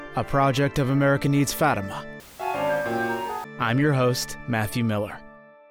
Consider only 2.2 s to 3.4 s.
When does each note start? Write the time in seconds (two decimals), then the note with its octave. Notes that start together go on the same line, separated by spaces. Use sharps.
2.39 F#4 E5 F5 G#5 A5
2.54 G#1 C#4 D4 C5 F5
2.68 G6
2.85 F#2 A#2 G5
3.08 A#5
3.27 G#4 F#5 A5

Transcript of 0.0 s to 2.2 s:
a project of America Needs Fatima.